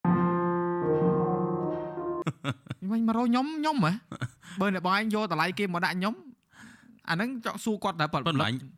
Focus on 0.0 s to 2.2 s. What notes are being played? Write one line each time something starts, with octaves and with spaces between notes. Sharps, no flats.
F3
D#3
F3
F#3
D#4
F4